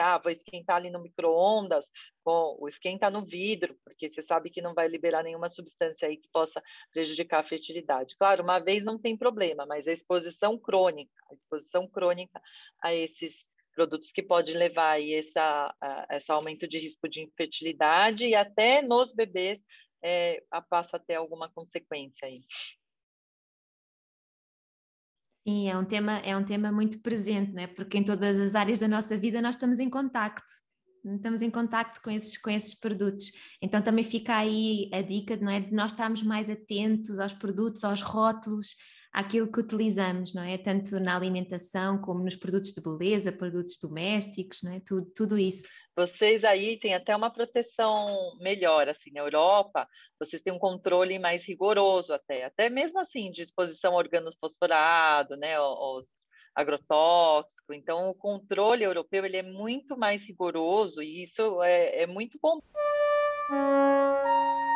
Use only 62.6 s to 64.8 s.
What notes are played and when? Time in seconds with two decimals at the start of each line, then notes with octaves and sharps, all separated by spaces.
62.77 D5
63.52 C#4
64.25 A#5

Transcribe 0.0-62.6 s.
Ah, vou esquentar ali no micro-ondas, esquenta no vidro, porque você sabe que não vai liberar nenhuma substância aí que possa prejudicar a fertilidade. Claro, uma vez não tem problema, mas a exposição crônica, a exposição crônica a esses produtos que pode levar aí essa, esse aumento de risco de infertilidade e até nos bebês é, passa a ter alguma consequência aí. Sim, é um tema, é um tema muito presente, né? porque em todas as áreas da nossa vida nós estamos em contacto, estamos em contacto com esses, com esses produtos. Então também fica aí a dica não é? de nós estarmos mais atentos aos produtos, aos rótulos, àquilo que utilizamos, não é? Tanto na alimentação como nos produtos de beleza, produtos domésticos, não é? Tudo, tudo isso. Vocês aí têm até uma proteção melhor, assim, na Europa, vocês têm um controle mais rigoroso até, até mesmo assim, de exposição a organofosforado, né, os agrotóxico. Então, o controle europeu ele é muito mais rigoroso e isso é, é muito bom